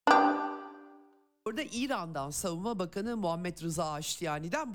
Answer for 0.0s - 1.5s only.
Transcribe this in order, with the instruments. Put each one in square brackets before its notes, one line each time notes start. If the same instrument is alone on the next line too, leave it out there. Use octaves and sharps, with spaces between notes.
[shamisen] D4 G4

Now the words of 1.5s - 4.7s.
arada İran'dan Savunma Bakanı Muhammed Rıza Aştiyani'den